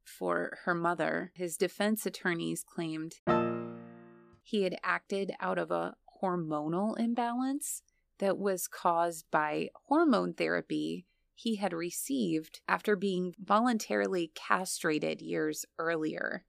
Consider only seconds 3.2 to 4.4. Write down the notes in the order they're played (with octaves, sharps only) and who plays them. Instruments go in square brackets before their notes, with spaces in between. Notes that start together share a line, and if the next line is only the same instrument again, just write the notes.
[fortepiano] A#2 F3 A#3 D#5 A5 E6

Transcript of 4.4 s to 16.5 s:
he had acted out of a hormonal imbalance that was caused by hormone therapy he had received after being voluntarily castrated years earlier.